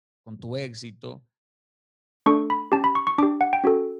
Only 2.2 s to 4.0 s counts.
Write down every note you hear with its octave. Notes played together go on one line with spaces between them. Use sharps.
A3 D4 A4 C#6
B5
C#4 G4 A5
B5
C#6
C#6
D4 G4 D6
F#5
G5
C#4 F#4 A4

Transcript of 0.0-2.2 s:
con tu éxito,